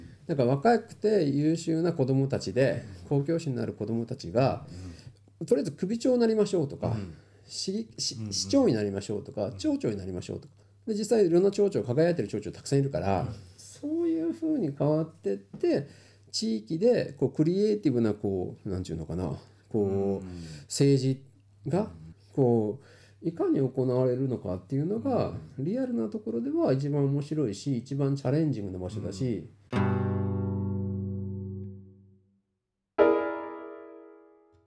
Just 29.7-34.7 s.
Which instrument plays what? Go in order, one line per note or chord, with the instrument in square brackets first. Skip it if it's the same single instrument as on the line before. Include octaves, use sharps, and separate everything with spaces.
[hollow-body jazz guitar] G2 B2
[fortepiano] E4 G#4 A#4 D5